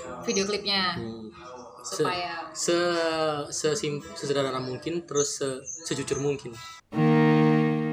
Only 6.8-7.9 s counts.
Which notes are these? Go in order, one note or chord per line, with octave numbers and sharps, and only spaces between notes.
D#3 A#3 D#4